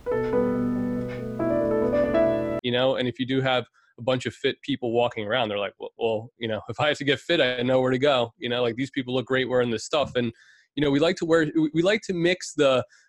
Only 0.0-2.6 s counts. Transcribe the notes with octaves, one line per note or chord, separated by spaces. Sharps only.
B4
B2 A4
G3 B3 B4
B2
G3
B2
A3
B2 E4 E5
D4 D5
A3
A4
B2 B3 B4
D4 D5
A3 D4 D5
E4 E5
B2